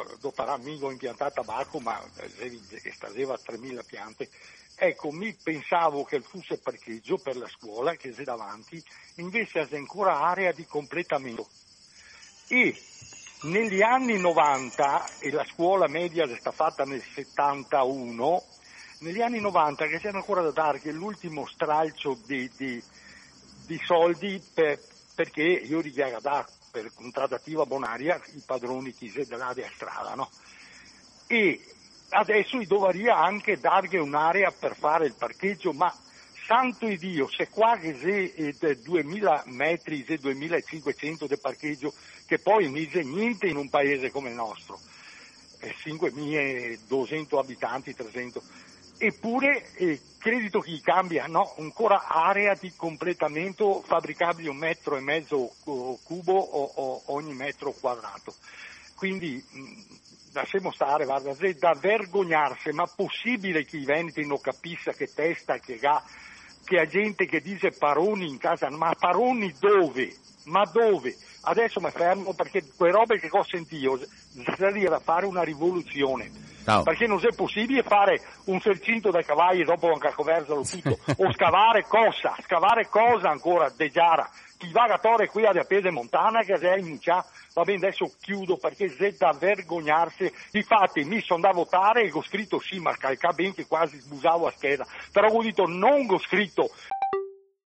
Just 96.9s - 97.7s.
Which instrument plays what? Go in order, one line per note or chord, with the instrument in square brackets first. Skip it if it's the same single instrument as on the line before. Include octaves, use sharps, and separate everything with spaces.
[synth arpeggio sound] G5
G5
G4